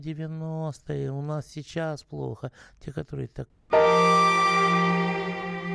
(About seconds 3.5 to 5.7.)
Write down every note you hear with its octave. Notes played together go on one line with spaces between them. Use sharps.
F3 G4 A#4 D#5 A5 D6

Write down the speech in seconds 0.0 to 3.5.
90-е, у нас сейчас плохо. Те, которые так